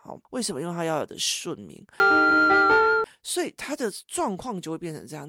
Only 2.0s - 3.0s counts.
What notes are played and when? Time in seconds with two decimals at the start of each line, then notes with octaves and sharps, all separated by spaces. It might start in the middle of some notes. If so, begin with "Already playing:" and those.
Already playing: G4 A4 F6
2.10 D#4
2.31 D#4
2.50 G4
2.70 A4